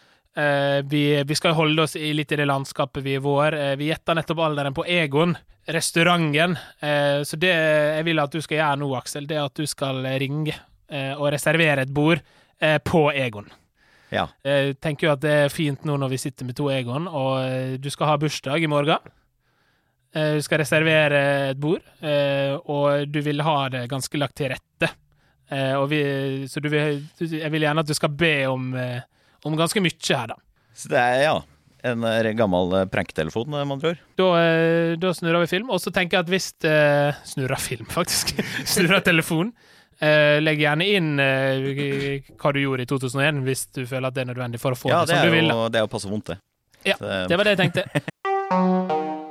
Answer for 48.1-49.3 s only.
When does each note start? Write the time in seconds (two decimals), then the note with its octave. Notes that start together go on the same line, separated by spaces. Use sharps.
48.25 G4
48.51 F#3
48.90 D#3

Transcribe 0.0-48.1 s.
Eh, vi, vi skal holde oss i, litt i det landskapet vi er vår. Eh, vi gjetta nettopp alderen på Egon, restauranten. Eh, så det jeg vil at du skal gjøre nå, Aksel, det er at du skal ringe og reservere et bord på Egon. Ja. Jeg tenker jo at det er fint nå når vi sitter med to Egon, og du skal ha bursdag i morgen. Du skal reservere et bord, og du vil ha det ganske lagt til rette. Og vi, så du vil, jeg vil gjerne at du skal be om, om ganske mye her, da. Så det er, ja, en eh, gammel eh, pranketelefon, eh, med andre ord. Da, da snurrer vi film, og så tenker jeg at hvis eh, Snurrer film, faktisk. snurrer telefon. Eh, legg gjerne inn eh, hva du gjorde i 2001, hvis du føler at det er nødvendig for å få Ja, det det som du vil. Ja, det er jo passe vondt, det. Ja, Det var det jeg tenkte.